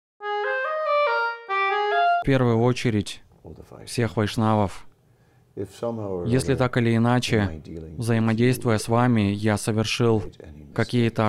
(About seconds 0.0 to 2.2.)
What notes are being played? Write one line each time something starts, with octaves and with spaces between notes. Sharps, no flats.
G#4
C5
D#5
D5
A#4
G4
G#4
F5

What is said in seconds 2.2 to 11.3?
первую очередь всех вайшнавов. Если так или иначе, взаимодействуя с вами, я совершил какие-то